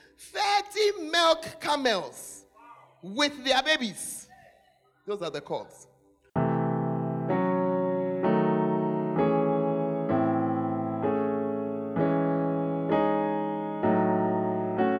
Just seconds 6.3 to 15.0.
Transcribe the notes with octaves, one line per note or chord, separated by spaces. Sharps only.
C3 E3 A3
F#3 C#4 F#4 C#5
D#3 F#3 A3 D#4
E3 A3 C#4 G#4 C#5
A2 E3 C4 E4
A3 C#4 G#4
E3 G#3 C#4
G#3 D#4 G#4 C#5
A2 F#3 A3 D#4
A3 C#4 F#4